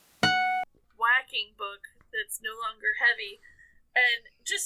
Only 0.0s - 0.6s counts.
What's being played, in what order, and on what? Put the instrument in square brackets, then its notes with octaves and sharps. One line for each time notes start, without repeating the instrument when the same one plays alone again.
[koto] F#5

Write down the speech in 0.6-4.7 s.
whacking book that's no longer heavy and just